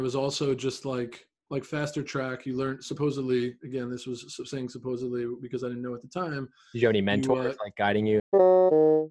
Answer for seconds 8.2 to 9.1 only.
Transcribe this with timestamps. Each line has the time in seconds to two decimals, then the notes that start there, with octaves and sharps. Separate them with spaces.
8.33 G3
8.39 F#3
8.71 D#3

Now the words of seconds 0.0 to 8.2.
It was also just like like faster track. You learned supposedly again. This was saying supposedly because I didn't know at the time. Did you have any mentors you, uh, like guiding you?